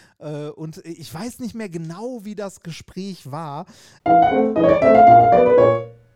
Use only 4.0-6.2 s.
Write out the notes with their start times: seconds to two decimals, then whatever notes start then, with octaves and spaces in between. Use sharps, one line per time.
4.06 E3 F5
4.22 F#5
4.31 A3 C4
4.56 E3 D#5
4.64 C#5
4.69 D5
4.82 A3 C4 E5
4.95 F5
5.07 A#2 F5
5.20 F5
5.32 F#3 B3 D5
5.46 B4
5.57 A#2 C#5